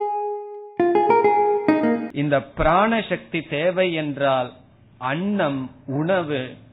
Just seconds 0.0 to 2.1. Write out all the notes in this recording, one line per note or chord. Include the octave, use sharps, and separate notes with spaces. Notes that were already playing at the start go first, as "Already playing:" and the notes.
Already playing: G#4
F4
G#4
A#4
G#4
D#4
A#3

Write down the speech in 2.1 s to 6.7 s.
இந்த பிராண சக்தி தேவை என்றால் அன்னம் உணவு